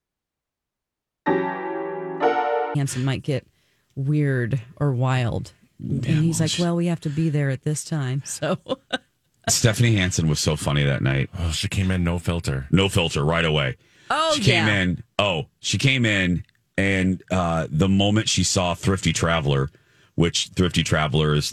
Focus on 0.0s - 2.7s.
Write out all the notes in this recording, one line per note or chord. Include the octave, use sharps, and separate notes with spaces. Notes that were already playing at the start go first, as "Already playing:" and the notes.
E3 F#3 C#4 G4 A5 A#6
D4 F4 A4 A#4 F#5